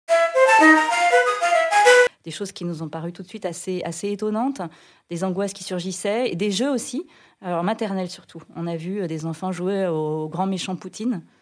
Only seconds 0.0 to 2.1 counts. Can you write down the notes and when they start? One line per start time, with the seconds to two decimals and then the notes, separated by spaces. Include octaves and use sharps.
0.09 E5
0.34 C5
0.47 A5
0.60 D#4
0.75 A#5
0.90 F5
1.12 B4
1.26 D#6
1.41 F5
1.54 E5
1.71 G#5
1.85 B4